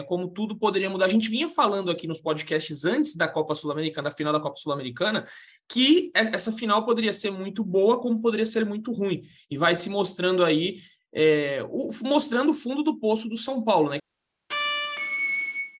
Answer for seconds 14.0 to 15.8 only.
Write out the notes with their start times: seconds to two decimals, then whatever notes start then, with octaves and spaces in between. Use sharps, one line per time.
14.51 D5
14.98 C#7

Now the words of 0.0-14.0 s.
Como tudo poderia mudar. A gente vinha falando aqui nos podcasts antes da Copa Sul-Americana, da final da Copa Sul-Americana, que essa final poderia ser muito boa, como poderia ser muito ruim. E vai se mostrando aí é, o, mostrando o fundo do poço do São Paulo, né?